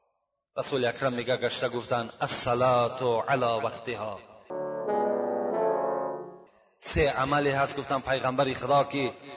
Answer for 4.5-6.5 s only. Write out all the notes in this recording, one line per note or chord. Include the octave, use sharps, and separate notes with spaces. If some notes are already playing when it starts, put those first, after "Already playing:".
Already playing: D2 D3 F#3
C#2 B2 G3 G#3
D2 C#3 F3 A3